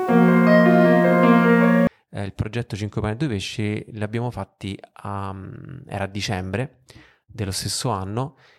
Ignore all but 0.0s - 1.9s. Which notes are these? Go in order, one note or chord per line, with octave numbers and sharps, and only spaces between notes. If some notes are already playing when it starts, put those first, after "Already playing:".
Already playing: F#4
F3 A#3
C5
D#5
F4
A#3
C5
A#3
A#4
C#5